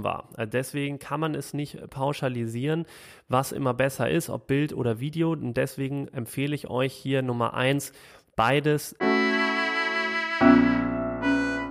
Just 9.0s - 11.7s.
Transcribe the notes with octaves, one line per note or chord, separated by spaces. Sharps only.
A3 C#4 E4 F#4
A#1 B3 C#4 F4 E5 E6
C#4 B4